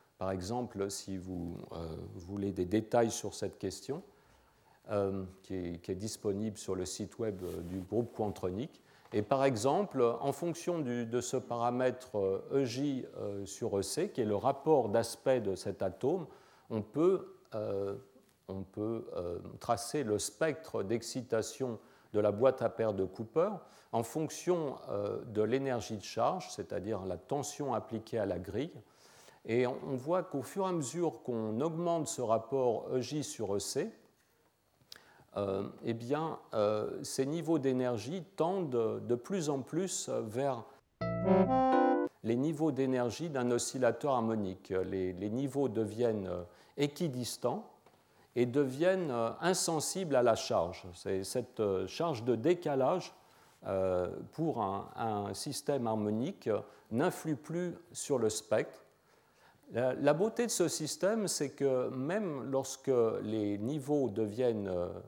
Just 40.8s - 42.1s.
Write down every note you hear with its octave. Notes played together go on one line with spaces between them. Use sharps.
A#1 E5
F#3 G3
C4
D4 F4 B4